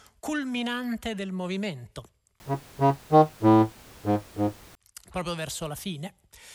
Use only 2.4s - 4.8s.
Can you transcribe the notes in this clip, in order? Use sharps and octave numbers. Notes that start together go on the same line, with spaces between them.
C#3
C#3
D#3
A2
G#2
G#2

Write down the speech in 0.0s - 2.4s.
culminante del movimento,